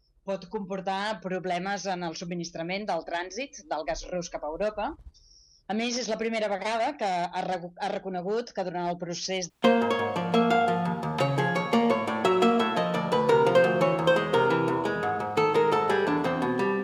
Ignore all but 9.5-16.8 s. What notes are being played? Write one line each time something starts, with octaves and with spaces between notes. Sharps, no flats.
A#3 C5
G#2
C#5
G#2
F3 D5
A#3 E5
G#2 F5
F3
D#2
D#2
C#3 C#5
F3 G#4
D#2 C#5
A#3 D5
A2 C#5
A2 D5
F#3 E5
A#3 E5
A2 E5
F3 D#5
D2 D5
D2 B4
C3 A#4
F3
C5
D2
E3 C#5
E2
C5
G#3
C3 A#4
E3
E2
G#3
G#2
G#2
D#3 A4
G#3 A#4
G#2 A4
G3 G#4
E2 D4
E2 C4
B2
G3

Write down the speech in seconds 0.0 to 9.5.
pot comportar problemes en el subministrament del trànsit del gas rus cap a Europa. A més, és la primera vegada que ha, ha reconegut que durant el procés